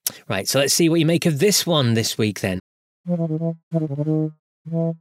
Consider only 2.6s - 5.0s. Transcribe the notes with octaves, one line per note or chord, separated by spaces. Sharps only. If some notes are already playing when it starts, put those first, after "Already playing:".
F3
E3
D#3
E3
E3
D#3
C#3
D3
D#3
D#3
E3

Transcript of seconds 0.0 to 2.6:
Right, so let's see what you make of this one this week then.